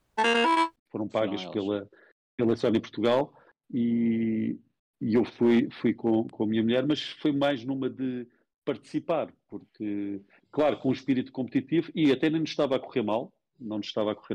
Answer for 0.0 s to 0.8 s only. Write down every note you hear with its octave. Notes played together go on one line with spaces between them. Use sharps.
A3
A#3
A#3
E4
E4